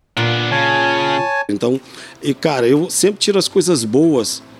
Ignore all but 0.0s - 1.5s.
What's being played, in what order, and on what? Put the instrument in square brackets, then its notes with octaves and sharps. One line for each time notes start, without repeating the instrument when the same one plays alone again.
[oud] A#2 F4 A#4 [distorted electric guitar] B3 D4
[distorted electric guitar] C#3 [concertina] C#5 G#5 A5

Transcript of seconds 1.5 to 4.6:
Então, e cara, eu sempre tiro as coisas boas